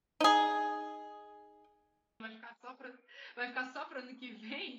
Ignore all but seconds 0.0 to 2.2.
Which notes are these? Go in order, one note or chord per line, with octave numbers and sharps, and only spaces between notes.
D#4 G#4